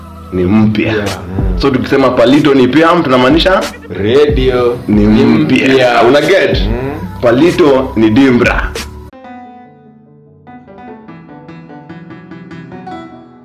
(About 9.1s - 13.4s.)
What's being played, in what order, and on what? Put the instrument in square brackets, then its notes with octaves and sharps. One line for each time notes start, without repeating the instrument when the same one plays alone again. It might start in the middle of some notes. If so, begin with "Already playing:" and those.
[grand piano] C4
[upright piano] F#2 [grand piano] B3
[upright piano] A3
D3
A3
D3
F#2
[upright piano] C2 [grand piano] B3
[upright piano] C2 [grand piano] G3
[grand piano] B3
[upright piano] C2 [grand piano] A3
[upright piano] C2 [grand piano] E3
[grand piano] D3 [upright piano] B3
[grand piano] E3 [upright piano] B3
[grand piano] D3 [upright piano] B3
[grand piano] E3 [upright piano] F#3
[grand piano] E3 [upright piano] F#3
[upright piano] C3 [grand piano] E3
[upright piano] C3 [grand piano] E3
[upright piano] E2 [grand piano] F#3
[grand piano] F#4
[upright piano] B2 [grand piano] E4
[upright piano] B2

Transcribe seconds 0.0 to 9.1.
ni mpya. So tukisema palito ni piam tunamaanisha? Radio ni mpya. una get? Palito ni dimbra